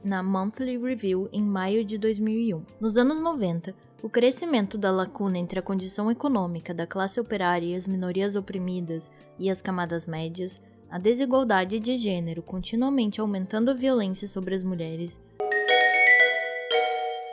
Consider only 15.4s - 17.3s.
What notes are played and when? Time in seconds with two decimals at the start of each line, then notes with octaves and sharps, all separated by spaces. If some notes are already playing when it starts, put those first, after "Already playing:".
Already playing: G#4 D#5 F#5
15.52 A#6
15.68 B4 D#5 F#5 A#6
15.81 A#6
15.94 C#7
16.07 B6
16.20 B4 E5
16.71 A#4 D#5 F#5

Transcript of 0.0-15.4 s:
na Monthly Review em maio de 2001. Nos anos 90, o crescimento da lacuna entre a condição econômica da classe operária e as minorias oprimidas e as camadas médias, a desigualdade de gênero continuamente aumentando a violência sobre as mulheres,